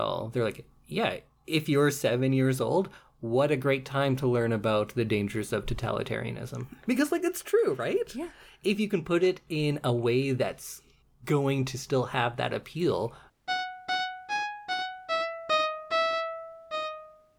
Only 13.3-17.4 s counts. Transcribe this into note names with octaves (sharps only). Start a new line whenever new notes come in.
F#5
F#5
G#5
F#5
E5
D#5
E5
D#5